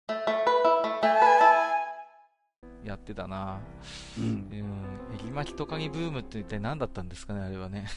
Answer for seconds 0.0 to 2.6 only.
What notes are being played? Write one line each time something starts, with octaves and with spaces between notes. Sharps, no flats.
A3
A3
B4
E4
A3
A3 G#5
A5
B4 G#5
E4 A5
G#5